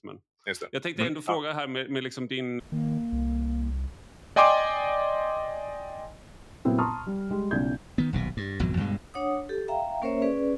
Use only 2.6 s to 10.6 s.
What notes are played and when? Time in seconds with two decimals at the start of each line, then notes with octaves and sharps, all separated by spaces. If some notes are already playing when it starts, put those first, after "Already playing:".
2.72 D#3 A#3
3.12 C2
4.36 D5 D#5 G5 G#5 C6 D6
6.65 A#2 F#3 B3 C4 E4
6.78 A5 A#5 C6 C#6 D#6 F6
7.06 G3
7.30 G3 G#3 G4
7.51 B1 C#3 E4 D5 G6 G#6
7.98 D#3 B3
8.13 D#1 B1 B2
8.37 G2
8.59 G#1 F2 B2 F#3
8.77 C#2 G2 B2 G#3
9.14 D4 C#5 F#5 D#6
9.49 G4 A4
9.68 E5 F5 G5 A#5
10.02 A#3 C#4 A#4 C5 C#5 E5
10.22 C#4 G#4 B4 D5